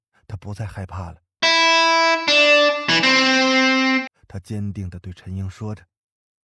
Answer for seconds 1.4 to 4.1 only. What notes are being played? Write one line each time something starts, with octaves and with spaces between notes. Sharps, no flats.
E4
D4
E3
C4